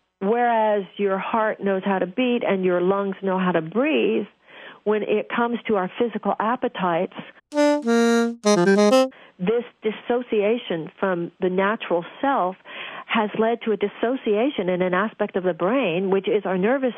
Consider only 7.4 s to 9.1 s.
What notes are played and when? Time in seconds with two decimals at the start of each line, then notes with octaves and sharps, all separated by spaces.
7.55 D4
7.85 A#3
8.46 G#3
8.56 F3
8.66 G3
8.76 G#3
8.91 C4